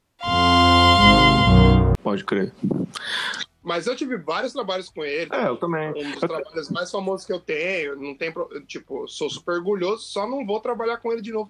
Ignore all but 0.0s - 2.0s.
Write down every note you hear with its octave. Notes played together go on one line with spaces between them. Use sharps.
F2 F5 C6
G#1 G#2 C3
B1 F#2 D#3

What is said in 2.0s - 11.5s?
pode crer. Mas eu tive vários trabalhos com ele. É, eu também. um dos trabalhos mais famosos que eu tenho. Não tem, tipo, sou super orgulhoso, só não vou trabalhar com ele de novo